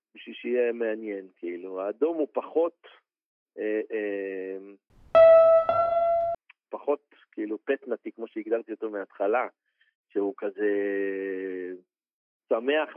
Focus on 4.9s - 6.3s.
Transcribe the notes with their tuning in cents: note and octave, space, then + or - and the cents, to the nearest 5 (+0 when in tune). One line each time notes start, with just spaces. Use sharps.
E5 -10
E5 +45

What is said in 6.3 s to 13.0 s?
פחות כאילו פטנטי, כמו שהגדרתי אותו מההתחלה, שהוא כזה שמח